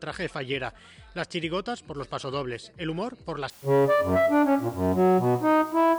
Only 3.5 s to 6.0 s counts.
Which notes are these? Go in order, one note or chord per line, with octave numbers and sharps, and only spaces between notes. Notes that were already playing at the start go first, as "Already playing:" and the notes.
C#3
D5
F#2
E5
D4
C#4
A#2
F#2
F#3
B2
D#4
E4